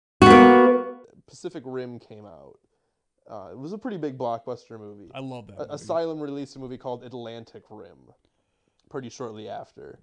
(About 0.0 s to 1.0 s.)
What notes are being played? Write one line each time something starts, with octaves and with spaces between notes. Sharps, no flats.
A#3 B3 F#4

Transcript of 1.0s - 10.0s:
Pacific Rim came out. Uh, it was a pretty big blockbuster movie. I love that. A-. Asylum released a movie called Atlantic Rim, pretty shortly after.